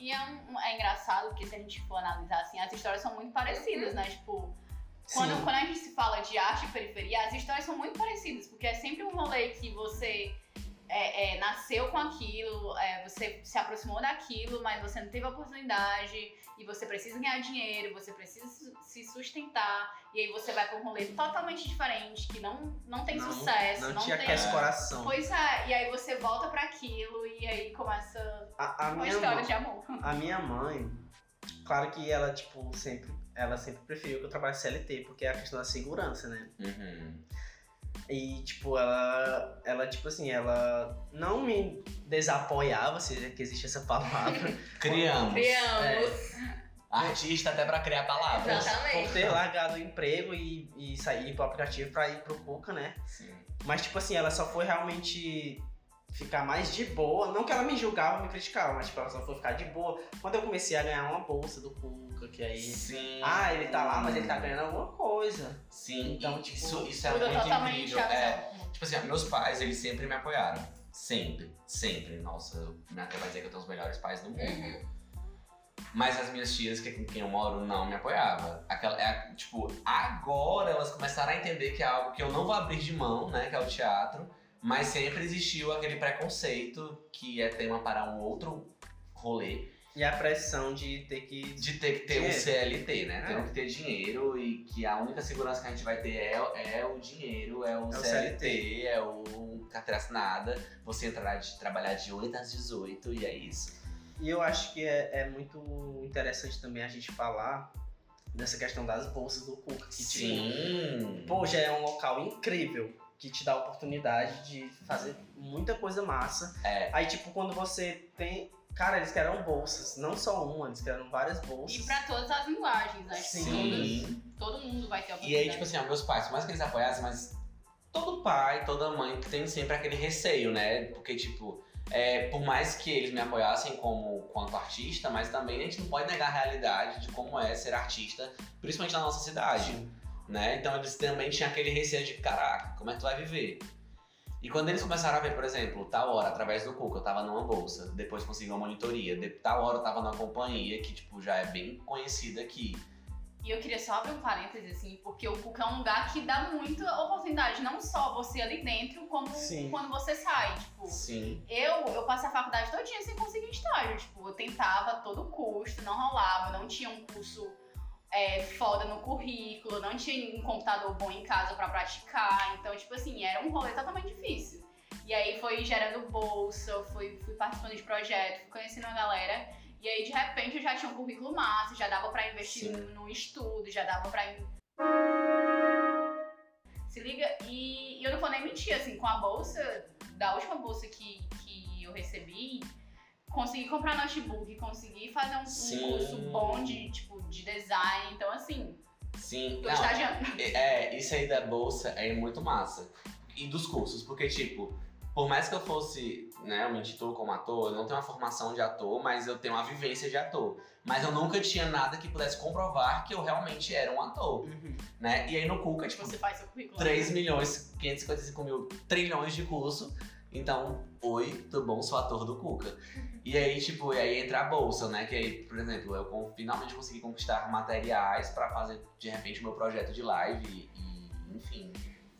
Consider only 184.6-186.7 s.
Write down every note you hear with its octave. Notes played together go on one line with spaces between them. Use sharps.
C#4 D#4 E4 C#5 D#5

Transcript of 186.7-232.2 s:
Se liga? E, e eu não vou nem mentir, assim, com a bolsa, da última bolsa que, que eu recebi, consegui comprar notebook, consegui fazer um, um curso bom de, tipo, de design. Então, assim, Sim. tô Não, estagiando. É, isso aí da bolsa é muito massa. E dos cursos, porque, tipo, por mais que eu fosse, né, eu me intitulo como ator, eu não tenho uma formação de ator, mas eu tenho uma vivência de ator. Mas eu nunca tinha nada que pudesse comprovar que eu realmente era um ator, Uhum. né? E aí no Cuca, tipo, Você faz seu currículo. 3 milhões, 555 mil trilhões de curso. Então, oi, tudo bom? Sou ator do Cuca. E aí, tipo, e aí entra a bolsa, né? Que aí, por exemplo, eu finalmente consegui conquistar materiais pra fazer, de repente, o meu projeto de live e, enfim.